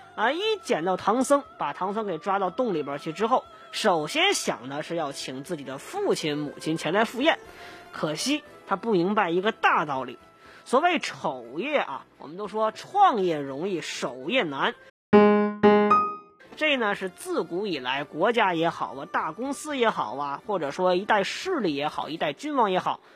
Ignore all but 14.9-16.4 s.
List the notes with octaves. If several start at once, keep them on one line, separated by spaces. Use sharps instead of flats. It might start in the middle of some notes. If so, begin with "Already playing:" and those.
G#3
G#3
D#6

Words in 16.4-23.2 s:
这呢是自古以来，国家也好啊，大公司也好啊，或者说一代势力也好，一代君王也好，